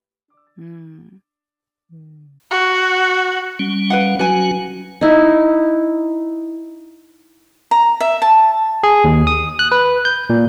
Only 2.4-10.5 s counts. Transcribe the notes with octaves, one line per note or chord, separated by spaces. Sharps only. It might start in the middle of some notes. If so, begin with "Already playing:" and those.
F#4
G3 C#4
B4 F5 F#5
F#3 C#4 F#4 B4 G#5
D#4 E4
A#5
E5
A5
G#4
D#2
D#6
F#6
B4
G6
A#2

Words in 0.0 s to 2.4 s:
うん。うん。